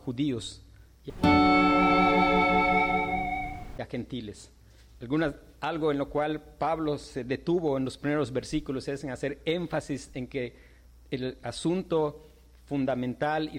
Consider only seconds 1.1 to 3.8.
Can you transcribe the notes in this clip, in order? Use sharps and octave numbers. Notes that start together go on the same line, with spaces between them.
F#3 D4 A4 F#5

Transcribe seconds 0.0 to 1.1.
judíos y